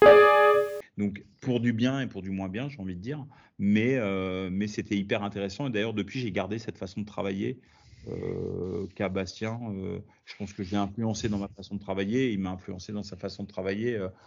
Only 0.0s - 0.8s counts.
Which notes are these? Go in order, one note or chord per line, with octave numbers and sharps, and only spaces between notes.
G#4 D5